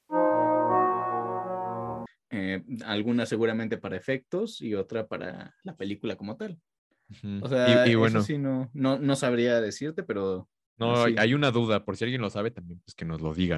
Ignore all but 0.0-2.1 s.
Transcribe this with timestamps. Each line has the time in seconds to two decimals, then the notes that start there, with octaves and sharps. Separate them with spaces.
0.12 F3 D#4
0.30 A#2
0.50 A#2
0.69 F#3 F#4
0.87 A#2
1.06 A#2
1.24 F#3
1.43 F#3
1.61 A#2
1.80 D#2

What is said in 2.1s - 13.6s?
eh, alguna seguramente para efectos y otra para la película como tal. O sea, y, bueno, eso sí no, no, no sabría decirte, pero no, hay una duda, por si alguien lo sabe también, pues que nos lo diga,